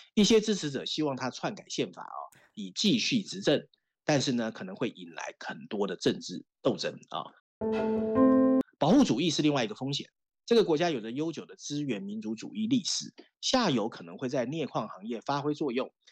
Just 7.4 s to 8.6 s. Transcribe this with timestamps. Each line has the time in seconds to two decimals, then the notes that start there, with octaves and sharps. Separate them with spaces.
7.61 A3
7.79 A3
7.97 A3
8.15 C4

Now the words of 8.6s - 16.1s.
保护主义是另外一个风险。这个国家有着悠久的资源民族主义历史，下游可能会在镍矿行业发挥作用。